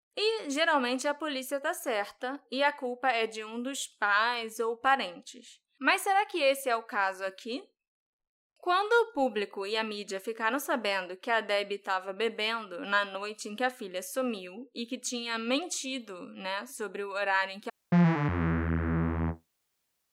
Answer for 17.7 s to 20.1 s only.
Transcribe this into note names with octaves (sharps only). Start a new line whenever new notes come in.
F3
E3
D3
F2
E2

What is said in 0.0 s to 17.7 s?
E geralmente a polícia está certa e a culpa é de um dos pais ou parentes. Mas será que esse é o caso aqui? Quando o público e a mídia ficaram sabendo que a Debbie estava bebendo na noite em que a filha sumiu e que tinha mentido né, sobre o horário em que